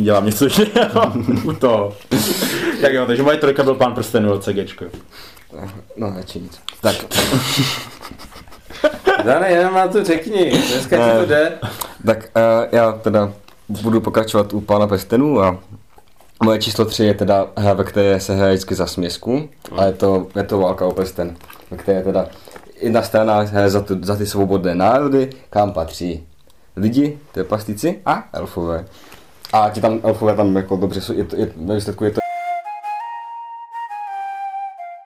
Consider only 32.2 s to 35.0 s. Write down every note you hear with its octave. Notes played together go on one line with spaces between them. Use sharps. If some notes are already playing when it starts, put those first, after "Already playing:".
Already playing: F5
G#5
G#5
A#5
A#5
G#5
G5
F5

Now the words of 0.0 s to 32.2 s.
dělám něco jiného u toho. tak jo, takže moje trojka byl pán prstenů od CGčko. No, radši nic. Tak, Dane, jenom na to řekni, dneska ti to jde. tak uh, já teda budu pokračovat u pána Pestenu a moje číslo 3 je teda hra, ve které se hraje vždycky za směsku a je to, je to válka o prsten, ve které teda jedna strana hraje za, tu, za ty svobodné národy, kam patří lidi, trpastici a elfové. A ti tam elfové tam jako dobře jsou, je to, je, ve výsledku je to,